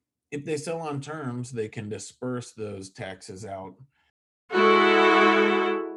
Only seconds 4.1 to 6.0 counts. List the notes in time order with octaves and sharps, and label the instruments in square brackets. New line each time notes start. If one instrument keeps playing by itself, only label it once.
[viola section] G#3 E4 F#4 A4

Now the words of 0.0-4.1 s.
If they sell on terms, they can disperse those taxes out